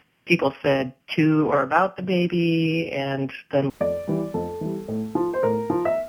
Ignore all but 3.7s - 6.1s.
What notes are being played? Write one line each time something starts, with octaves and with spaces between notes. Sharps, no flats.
F2 D5
E3 G3
F2 A4
E3 G3
A2
F3
C5
A2 A#4
F3
E5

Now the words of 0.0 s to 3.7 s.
people said to or about the baby, and then